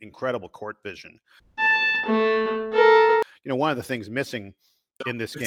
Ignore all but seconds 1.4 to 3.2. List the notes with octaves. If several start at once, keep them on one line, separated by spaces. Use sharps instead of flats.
A5
A3
A4 A#4